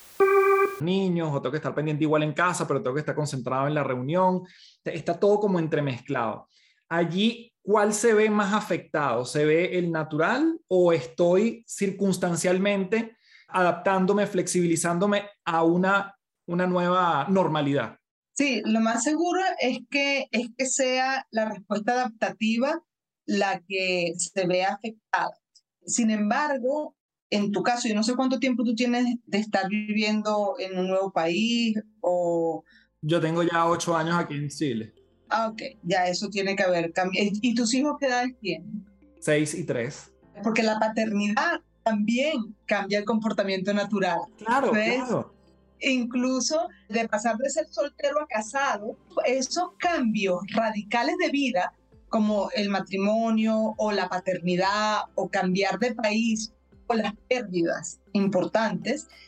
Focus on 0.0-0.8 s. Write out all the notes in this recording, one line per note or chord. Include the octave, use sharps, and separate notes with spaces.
G4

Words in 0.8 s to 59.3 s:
niños o tengo que estar pendiente igual en casa, pero tengo que estar concentrado en la reunión. Está todo como entremezclado. Allí, ¿cuál se ve más afectado? ¿Se ve el natural o estoy circunstancialmente adaptándome, flexibilizándome a una, una nueva normalidad? Sí, lo más seguro es que, es que sea la respuesta adaptativa la que se vea afectada. Sin embargo, en tu caso, yo no sé cuánto tiempo tú tienes de estar viviendo en un nuevo país o... Yo tengo ya ocho años aquí en Chile. Ah, ok, ya eso tiene que haber cambiado. ¿Y tus hijos qué edad tienen? Seis y tres. Porque la paternidad también cambia el comportamiento natural. Claro, claro incluso de pasar de ser soltero a casado, esos cambios radicales de vida, como el matrimonio o la paternidad o cambiar de país o las pérdidas importantes,